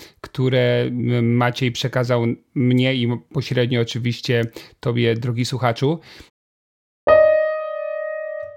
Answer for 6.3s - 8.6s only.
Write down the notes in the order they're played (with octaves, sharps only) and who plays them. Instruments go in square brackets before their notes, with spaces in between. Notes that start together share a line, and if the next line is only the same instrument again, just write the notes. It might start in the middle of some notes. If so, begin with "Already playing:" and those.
[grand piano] D5 D#5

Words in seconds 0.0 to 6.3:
które Maciej przekazał mnie i pośrednio oczywiście Tobie, drogi słuchaczu.